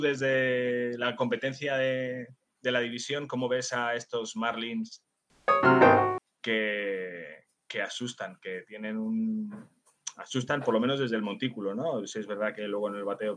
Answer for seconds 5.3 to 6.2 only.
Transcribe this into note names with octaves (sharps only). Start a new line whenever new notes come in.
C#5 D#6
C3 F#3 C6 F6
G#1 D#3 B3 C5 G5
F#4